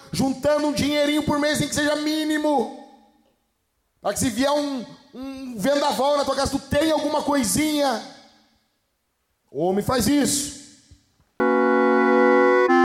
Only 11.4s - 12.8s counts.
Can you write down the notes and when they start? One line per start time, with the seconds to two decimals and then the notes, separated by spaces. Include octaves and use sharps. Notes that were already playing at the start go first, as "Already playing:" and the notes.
Already playing: A#3 C#4 F#4 B4
12.67 C4 F4